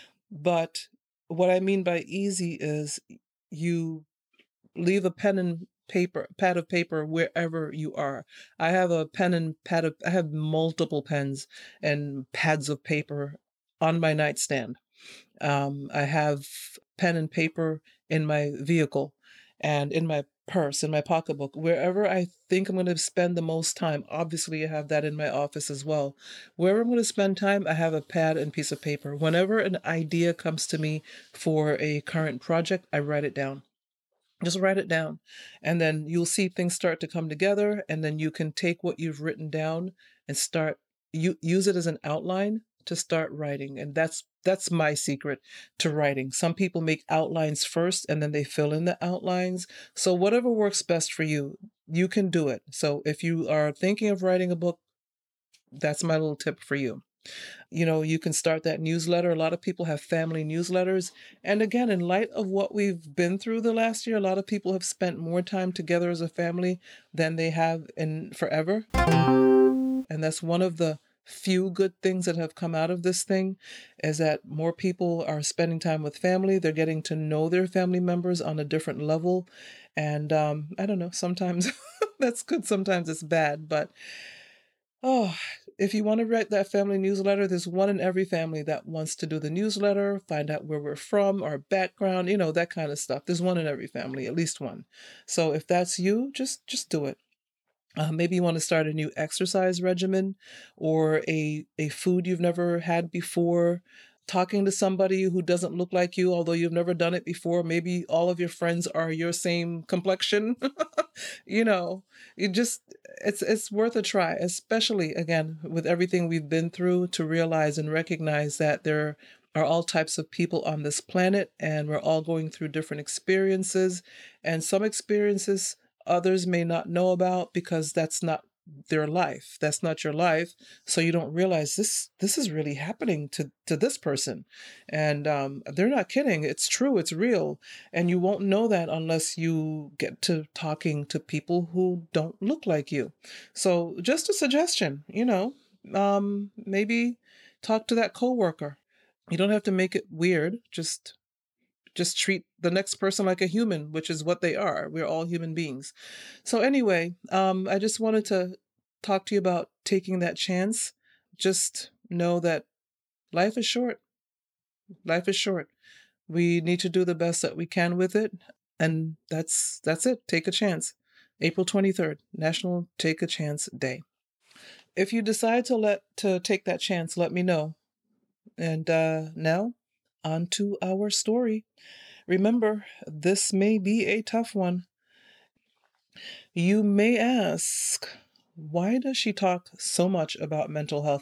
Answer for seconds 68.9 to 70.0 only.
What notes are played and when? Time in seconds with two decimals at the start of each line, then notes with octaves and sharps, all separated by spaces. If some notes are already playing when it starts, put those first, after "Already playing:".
68.94 B1 C4 F4
69.07 C3 E3 G4
69.28 C4